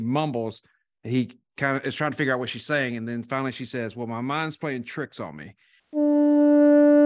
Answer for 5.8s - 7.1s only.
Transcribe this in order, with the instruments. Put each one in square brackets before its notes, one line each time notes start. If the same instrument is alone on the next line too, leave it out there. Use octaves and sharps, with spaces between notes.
[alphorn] D4